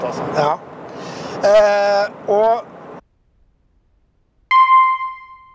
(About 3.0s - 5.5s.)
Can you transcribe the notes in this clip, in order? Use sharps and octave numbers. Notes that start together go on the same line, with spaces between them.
C6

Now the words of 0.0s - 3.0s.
altså. Ja. Eh, og